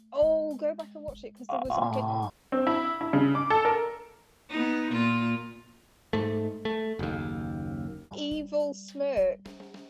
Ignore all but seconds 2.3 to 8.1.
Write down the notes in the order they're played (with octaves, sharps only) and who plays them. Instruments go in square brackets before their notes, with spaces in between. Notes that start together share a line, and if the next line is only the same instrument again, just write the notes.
[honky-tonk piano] C4
E4
E4
C#3
D6
A4
A#4
[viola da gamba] B3 D#4
A#2 F4
[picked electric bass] G#2 A3
A3
F#1 D#2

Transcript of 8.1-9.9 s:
an evil smirk.